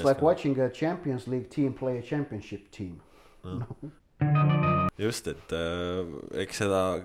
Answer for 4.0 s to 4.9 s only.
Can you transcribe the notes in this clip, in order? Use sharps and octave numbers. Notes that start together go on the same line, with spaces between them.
D3
D#5
F3
D5
F#2 D#5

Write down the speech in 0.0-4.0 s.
It's like watching a Champions League team play a championship team no..